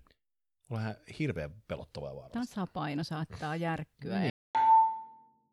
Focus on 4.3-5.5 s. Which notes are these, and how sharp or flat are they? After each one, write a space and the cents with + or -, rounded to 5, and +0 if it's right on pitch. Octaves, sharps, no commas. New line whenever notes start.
A5 +20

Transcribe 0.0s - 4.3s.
vähän hirveän pelottavaa vaarallista. Tasapaino saattaa järkkyä niin.